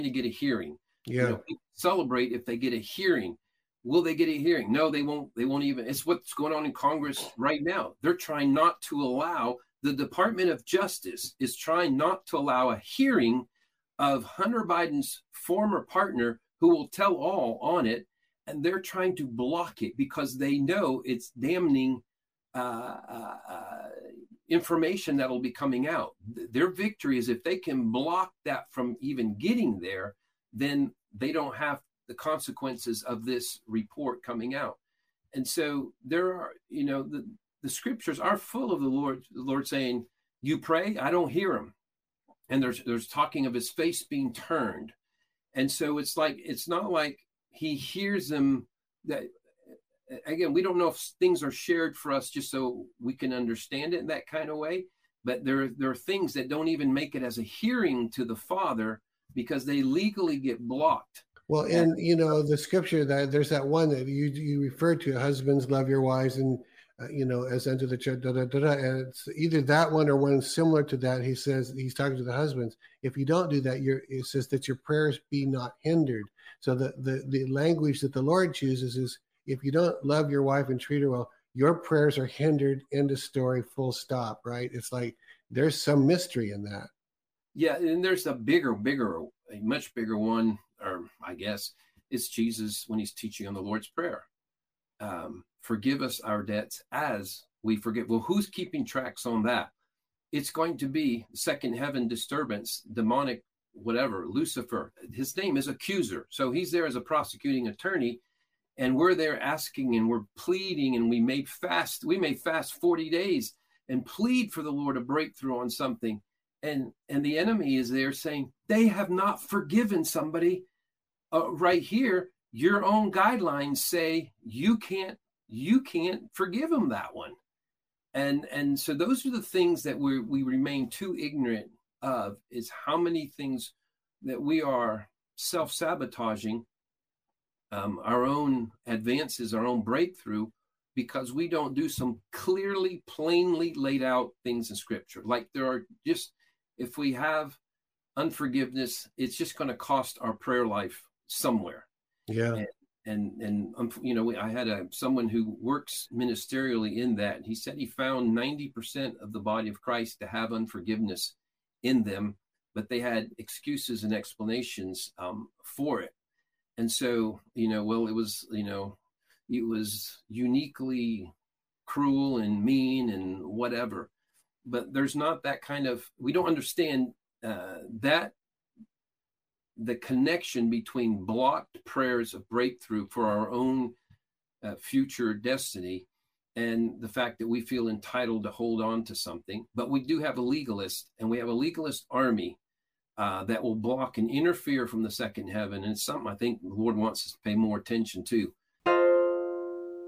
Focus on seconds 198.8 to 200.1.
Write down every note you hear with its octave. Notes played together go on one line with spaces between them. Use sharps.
F4 A4 C5 D#5 F5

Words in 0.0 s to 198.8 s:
to get a hearing. Yeah. You know, celebrate if they get a hearing. Will they get a hearing? No, they won't. They won't even. It's what's going on in Congress right now. They're trying not to allow the Department of Justice is trying not to allow a hearing of Hunter Biden's former partner who will tell all on it, and they're trying to block it because they know it's damning uh, uh, information that'll be coming out. Their victory is if they can block that from even getting there, then they don't have the consequences of this report coming out. And so there are, you know, the, the scriptures are full of the Lord, the Lord saying, You pray, I don't hear him. And there's there's talking of his face being turned. And so it's like it's not like he hears them that again, we don't know if things are shared for us just so we can understand it in that kind of way. But there, there are things that don't even make it as a hearing to the Father because they legally get blocked. Well, and you know the scripture that there's that one that you you referred to: husbands love your wives, and uh, you know as unto the church. Da, da, da, da, and it's either that one or one similar to that. He says he's talking to the husbands. If you don't do that, your it says that your prayers be not hindered. So the the the language that the Lord chooses is if you don't love your wife and treat her well, your prayers are hindered. End of story. Full stop. Right? It's like there's some mystery in that. Yeah, and there's a bigger, bigger, a much bigger one, or I guess it's Jesus when he's teaching on the Lord's Prayer. Um, forgive us our debts as we forgive. Well, who's keeping tracks on that? It's going to be second heaven disturbance, demonic, whatever, Lucifer. His name is accuser. So he's there as a prosecuting attorney and we're there asking and we're pleading and we may fast we may fast 40 days and plead for the lord a breakthrough on something and and the enemy is there saying they have not forgiven somebody uh, right here your own guidelines say you can't you can't forgive them that one. And and so those are the things that we we remain too ignorant of is how many things that we are self-sabotaging um, our own advances our own breakthrough because we don't do some clearly plainly laid out things in scripture. Like there are just if we have unforgiveness it's just going to cost our prayer life somewhere. Yeah. And and, and um, you know i had a someone who works ministerially in that. He said he found 90% of the body of christ to have unforgiveness in them but they had excuses and explanations um, for it. And so you know well it was you know it was uniquely cruel and mean and whatever. But there's not that kind of we don't understand uh, that the connection between blocked prayers of breakthrough for our own uh, future destiny and the fact that we feel entitled to hold on to something but we do have a legalist and we have a legalist army uh, that will block and interfere from the second heaven and it's something i think the lord wants us to pay more attention to